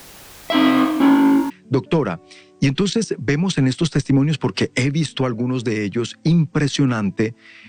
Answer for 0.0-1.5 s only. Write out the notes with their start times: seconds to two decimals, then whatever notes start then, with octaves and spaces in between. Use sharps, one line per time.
0.50 C4 D#4 E5
1.00 C#4 E4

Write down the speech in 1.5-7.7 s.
Doctora, y entonces vemos en estos testimonios, porque he visto algunos de ellos, impresionante